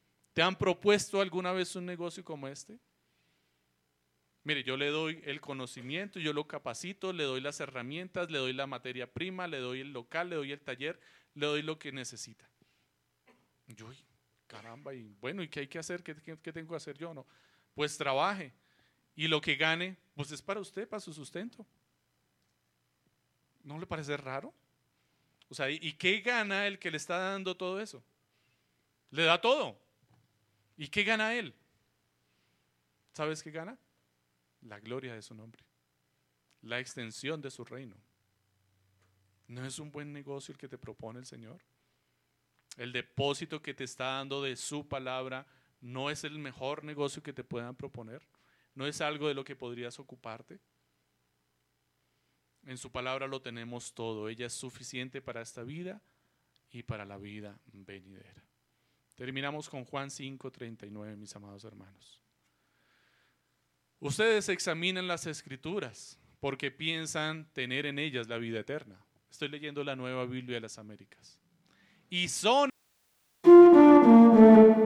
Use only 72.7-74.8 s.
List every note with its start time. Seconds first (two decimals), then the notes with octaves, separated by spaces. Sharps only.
73.46 F4
73.76 D4
74.05 A#3
74.36 A3